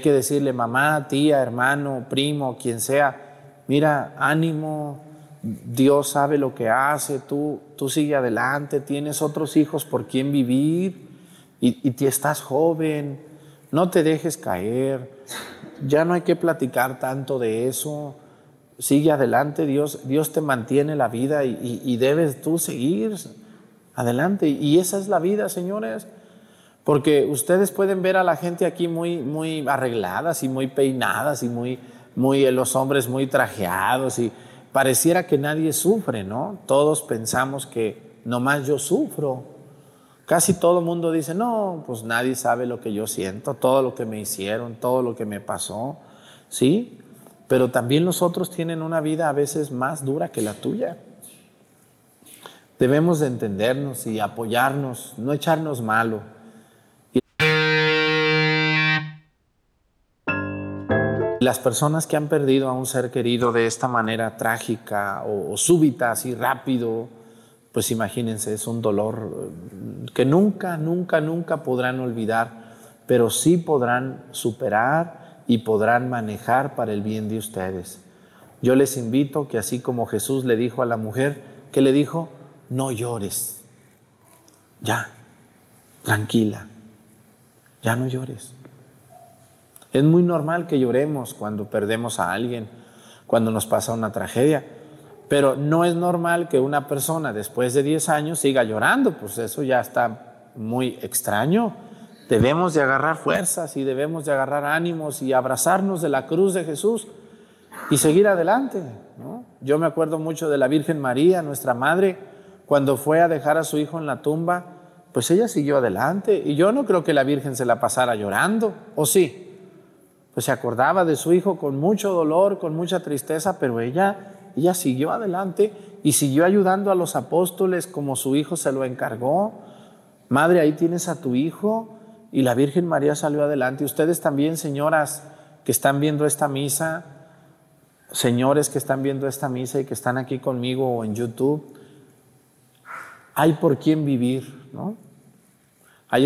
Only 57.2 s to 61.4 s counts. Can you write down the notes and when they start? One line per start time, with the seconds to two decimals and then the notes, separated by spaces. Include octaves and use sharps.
57.40 D#3 A#4
60.27 G1 C6 F6 G#6 E7
60.89 D#2 A2 C5 E5 G#6
61.18 F4 A4 E5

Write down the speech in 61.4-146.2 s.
las personas que han perdido a un ser querido de esta manera trágica o, súbita, así rápido, pues imagínense, es un dolor eh, que nunca, nunca, nunca podrán olvidar, pero sí podrán superar y podrán manejar para el bien de ustedes. Yo les invito que así como Jesús le dijo a la mujer, que le dijo, no llores, ya, tranquila, ya no llores. Es muy normal que lloremos cuando perdemos a alguien, cuando nos pasa una tragedia, pero no es normal que una persona después de 10 años siga llorando, pues eso ya está muy extraño. Debemos de agarrar fuerzas y debemos de agarrar ánimos y abrazarnos de la cruz de Jesús y seguir adelante. Yo me acuerdo mucho de la Virgen María, nuestra madre, cuando fue a dejar a su hijo en la tumba, pues ella siguió adelante. Y yo no creo que la Virgen se la pasara llorando, ¿o sí? Pues se acordaba de su hijo con mucho dolor, con mucha tristeza, pero ella, ella siguió adelante y siguió ayudando a los apóstoles como su hijo se lo encargó. Madre, ahí tienes a tu hijo y la Virgen María salió adelante. Ustedes también, señoras que están viendo esta misa, señores que están viendo esta misa y que están aquí conmigo o en YouTube, hay por quién vivir, ¿no? Hay